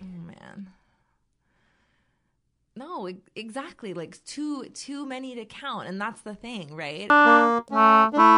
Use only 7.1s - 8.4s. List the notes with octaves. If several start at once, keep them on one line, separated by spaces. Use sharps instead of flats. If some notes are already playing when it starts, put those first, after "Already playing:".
Already playing: D4
A#3
A3 C#4
D4
A3 E4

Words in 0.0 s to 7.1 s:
Oh man no, exactly. Like too too many to count, and that's the thing, right?